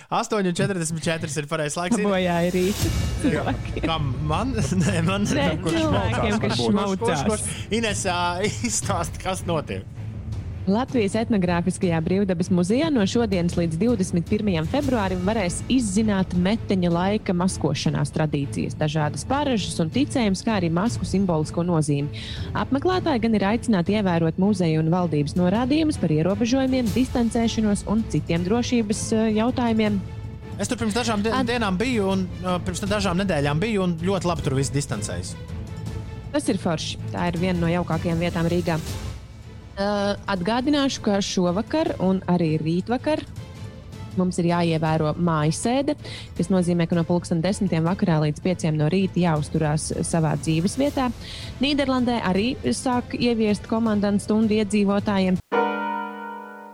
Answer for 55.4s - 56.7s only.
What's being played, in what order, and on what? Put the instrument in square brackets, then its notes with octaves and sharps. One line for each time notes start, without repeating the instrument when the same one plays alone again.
[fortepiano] G#3 D4 A#4 B4 F#5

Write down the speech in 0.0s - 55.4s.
8,44 ir pareizais laiks. Ir- Bojā ir īsti. Kam man? Nē, man kurš cilvēkiem, kas šmaucās. Inesā izstāst, kas notiek. Latvijas etnogrāfiskajā brīvdabas muzejā no šodienas līdz 21. februārim varēs izzināt meteņa laika maskošanās tradīcijas, dažādas paražas un ticējums, kā arī masku simbolisko nozīmi. Apmeklētāji gan ir aicināti ievērot muzeja un valdības norādījumus par ierobežojumiem, distancēšanos un citiem drošības eh, jautājumiem. Es tur pirms dažām di At- dienām biju, un uh, pirms dažām nedēļām biju, un ļoti labi tur viss distancējas. Tas ir forši. Tā ir viena no jaukākajām vietām Rīgā. Uh, atgādināšu, ka šovakar un arī rītvakar mums ir jāievēro mājasēde, kas nozīmē, ka no pulksten desmitiem vakarā līdz pieciem no rīta jāuzturās savā dzīves vietā. Nīderlandē arī sāk ieviest komandantu stundu iedzīvotājiem.